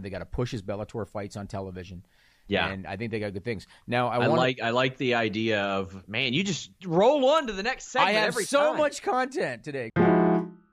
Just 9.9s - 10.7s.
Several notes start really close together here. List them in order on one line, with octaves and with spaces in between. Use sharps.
F3 G#3 F#4 E4 D#4